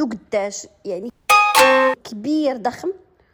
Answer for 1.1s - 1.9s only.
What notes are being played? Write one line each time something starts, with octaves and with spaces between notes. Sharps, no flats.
G#5 D#6
C4 G4 A5 C#6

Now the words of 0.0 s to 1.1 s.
قداش يعني